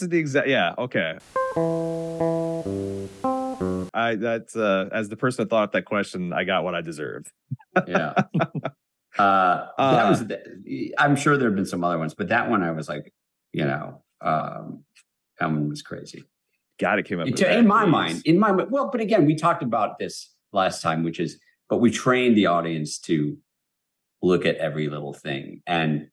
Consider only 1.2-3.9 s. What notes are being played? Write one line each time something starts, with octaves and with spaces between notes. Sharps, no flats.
C5
E3
E3
G2
C4
F#2